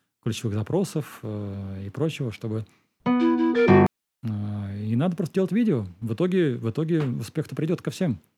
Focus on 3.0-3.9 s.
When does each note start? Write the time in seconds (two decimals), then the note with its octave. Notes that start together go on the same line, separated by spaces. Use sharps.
3.06 B3
3.20 E4
3.37 E4
3.55 A#4 A6 D7
3.68 G1 F#4